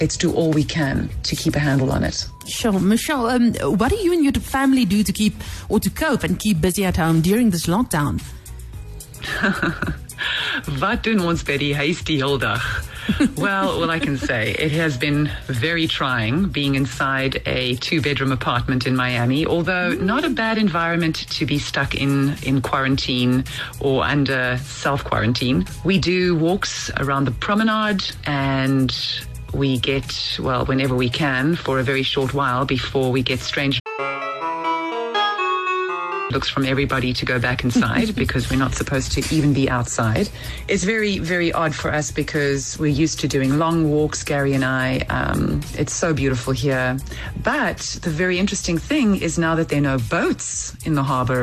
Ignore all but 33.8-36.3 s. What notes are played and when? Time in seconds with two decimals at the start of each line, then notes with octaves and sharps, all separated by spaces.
33.86 A4
33.99 C#3
34.22 E5
34.41 E3
34.64 E4
34.92 A#3
35.14 G#4
35.38 F#4
35.66 F#4
35.89 F3
36.12 G4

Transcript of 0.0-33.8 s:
let's do all we can to keep a handle on it. Sure. Michelle, um, what do you and your family do to keep or to cope and keep busy at home during this lockdown? Wat doen ons by die huis die hele dag? well, all I can say, it has been very trying being inside a two bedroom apartment in Miami, although not a bad environment to be stuck in, in quarantine or under self quarantine. We do walks around the promenade and we get, well, whenever we can for a very short while before we get strange